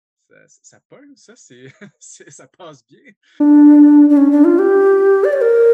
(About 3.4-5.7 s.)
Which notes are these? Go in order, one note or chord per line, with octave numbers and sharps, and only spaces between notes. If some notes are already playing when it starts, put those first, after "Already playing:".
Already playing: D4
D4
C#4
D4
F4
G4
D5
C#5
A#4